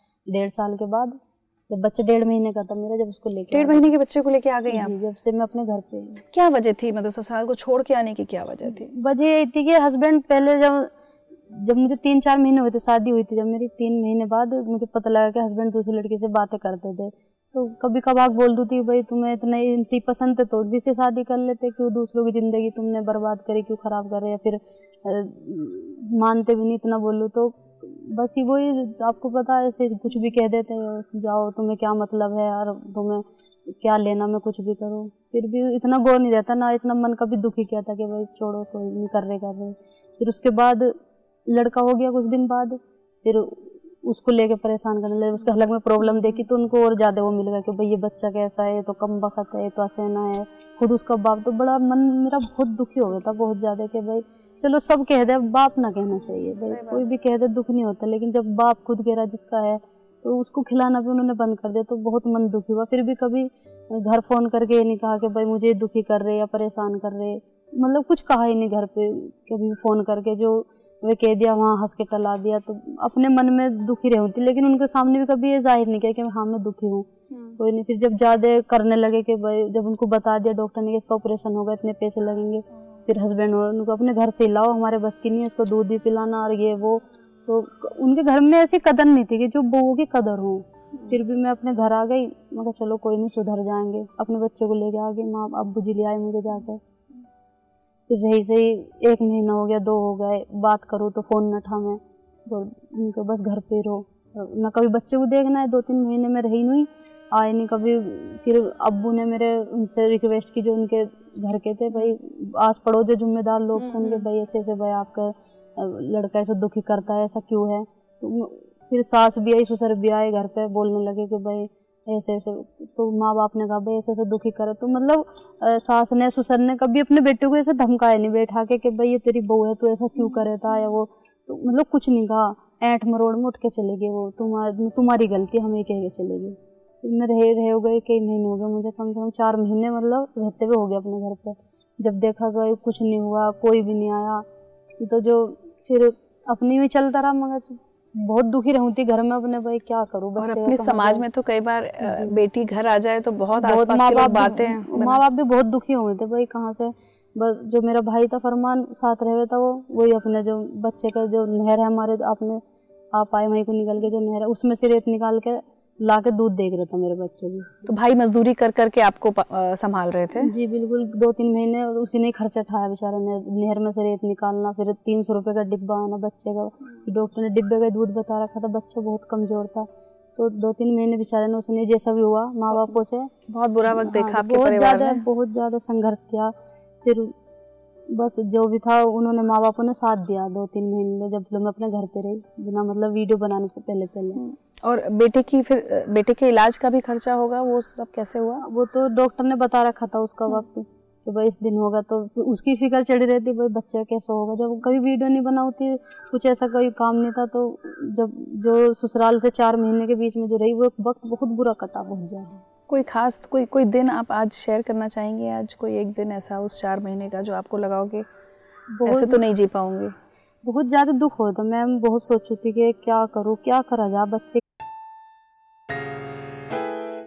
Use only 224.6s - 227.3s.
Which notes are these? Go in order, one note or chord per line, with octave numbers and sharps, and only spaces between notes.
A5
D#1 C#3 F5 A#6
A3 E4 G#4 B4 G5